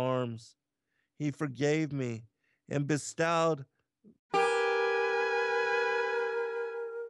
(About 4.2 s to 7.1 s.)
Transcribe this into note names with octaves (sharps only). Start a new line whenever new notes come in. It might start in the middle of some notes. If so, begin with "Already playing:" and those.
G4 A#4 B4 G#5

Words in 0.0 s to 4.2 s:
arms. He forgave me and bestowed